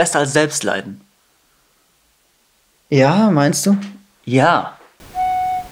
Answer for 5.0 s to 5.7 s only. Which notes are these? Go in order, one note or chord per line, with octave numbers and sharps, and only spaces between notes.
F#5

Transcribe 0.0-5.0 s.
besser als Selbstleiden. Ja, meinst du? Ja.